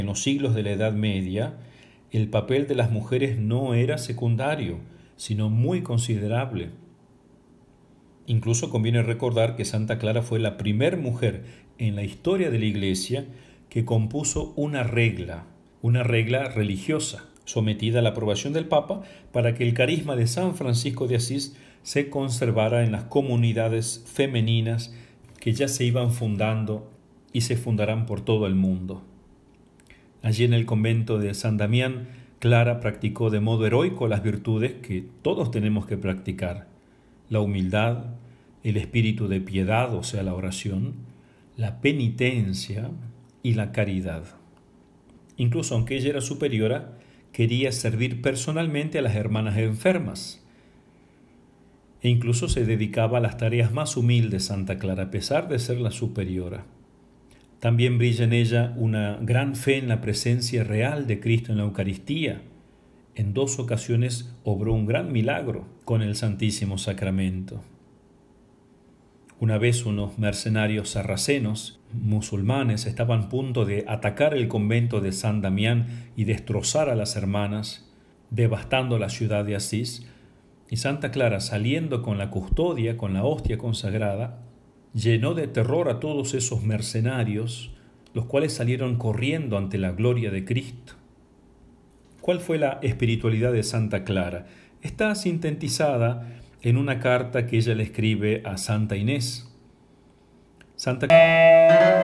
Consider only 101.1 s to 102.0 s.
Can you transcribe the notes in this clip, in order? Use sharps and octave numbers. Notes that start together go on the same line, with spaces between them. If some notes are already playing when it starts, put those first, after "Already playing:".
Already playing: E3
F3
F#3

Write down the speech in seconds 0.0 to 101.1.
en los siglos de la Edad Media el papel de las mujeres no era secundario, sino muy considerable. Incluso conviene recordar que Santa Clara fue la primer mujer en la historia de la Iglesia que compuso una regla, una regla religiosa, sometida a la aprobación del Papa para que el carisma de San Francisco de Asís se conservara en las comunidades femeninas que ya se iban fundando y se fundarán por todo el mundo. Allí en el convento de San Damián, Clara practicó de modo heroico las virtudes que todos tenemos que practicar, la humildad, el espíritu de piedad, o sea, la oración, la penitencia y la caridad. Incluso aunque ella era superiora, quería servir personalmente a las hermanas enfermas, e incluso se dedicaba a las tareas más humildes de Santa Clara, a pesar de ser la superiora. También brilla en ella una gran fe en la presencia real de Cristo en la Eucaristía. En dos ocasiones obró un gran milagro con el Santísimo Sacramento. Una vez unos mercenarios sarracenos, musulmanes, estaban a punto de atacar el convento de San Damián y destrozar a las hermanas, devastando la ciudad de Asís, y Santa Clara, saliendo con la custodia, con la hostia consagrada, llenó de terror a todos esos mercenarios, los cuales salieron corriendo ante la gloria de Cristo. ¿Cuál fue la espiritualidad de Santa Clara? Está sintetizada en una carta que ella le escribe a Santa Inés. Santa